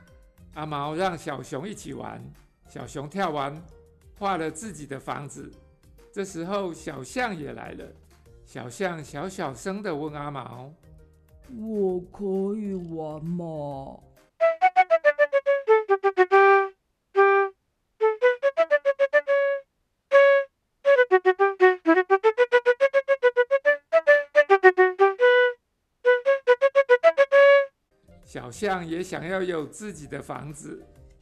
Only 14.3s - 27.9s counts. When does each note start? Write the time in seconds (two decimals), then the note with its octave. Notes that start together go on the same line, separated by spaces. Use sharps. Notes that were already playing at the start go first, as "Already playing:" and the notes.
14.41 E5
14.62 F#5
14.76 F#5
14.90 E5
15.04 D5
15.18 D5
15.33 C#5
15.46 C#5
15.68 A4
15.89 G4
16.03 G4
16.17 F#4
16.31 G4
17.16 G4
18.01 A4
18.22 B4
18.43 C#5
18.57 E5
18.71 D5
18.85 C#5
18.99 C#5
19.13 D5
19.27 C#5
20.12 C#5
20.85 C#5
20.97 B4
21.11 F#4
21.25 F#4
21.39 G4
21.60 F#4
21.86 E4
21.95 F#4
22.10 G4
22.24 A4
22.38 B4
22.52 B4
22.66 B4
22.80 C#5
22.94 C#5
23.08 C#5
23.23 B4
23.36 B4
23.51 C#5
23.65 D5
23.93 E5
24.07 D5
24.35 D5
24.50 G4
24.63 F#4
24.77 F#4
24.99 G4
25.20 B4
26.05 B4
26.26 C#5
26.47 B4
26.61 C#5
26.75 C#5
26.89 B4
27.03 E5
27.18 C#5
27.32 C#5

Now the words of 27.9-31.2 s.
小象也想要有自己的房子。